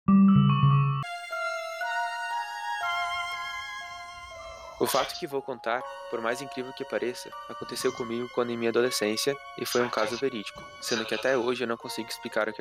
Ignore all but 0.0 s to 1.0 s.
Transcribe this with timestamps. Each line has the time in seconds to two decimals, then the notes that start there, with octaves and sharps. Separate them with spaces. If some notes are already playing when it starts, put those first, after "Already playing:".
0.08 G3 D6
0.28 E6
0.35 C#3
0.49 C#6
0.63 C#3
0.70 D6